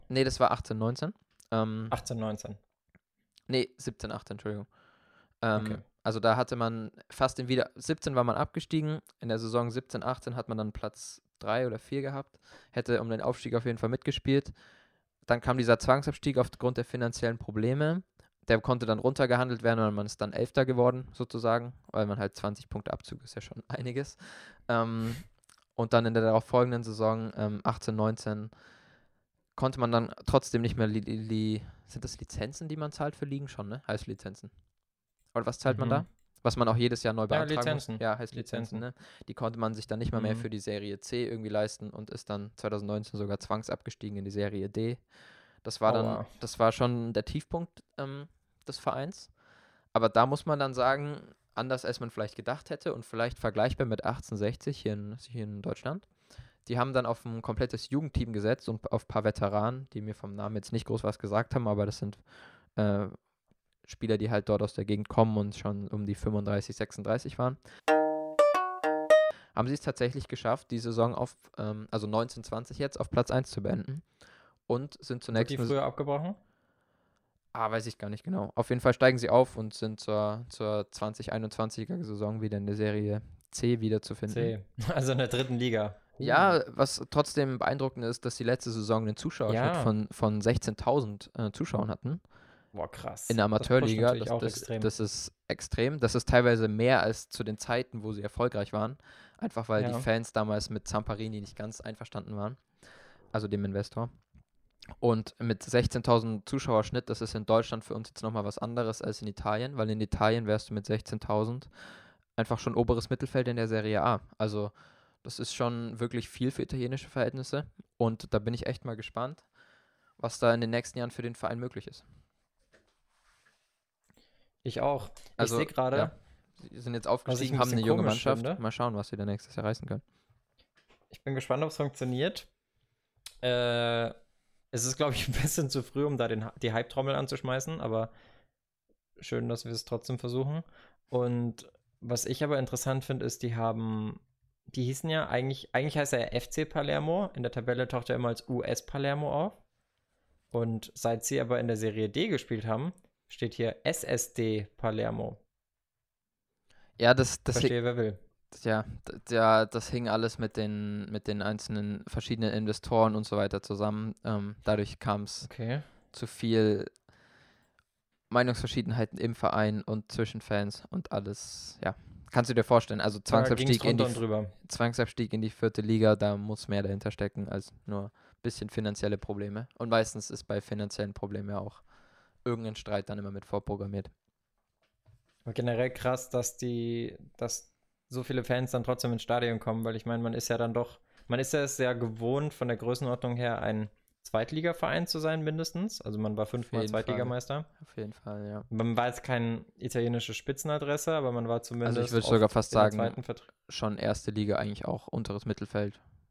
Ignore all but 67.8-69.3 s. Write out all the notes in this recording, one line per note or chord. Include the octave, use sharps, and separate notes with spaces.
D#3
D5
F#4
D#3
D#5